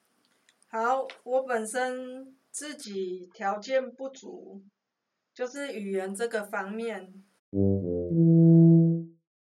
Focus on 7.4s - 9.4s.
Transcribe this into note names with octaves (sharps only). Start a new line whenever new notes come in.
G2
F2
E3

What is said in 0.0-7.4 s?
好，我本身自己条件不足，就是语言这个方面，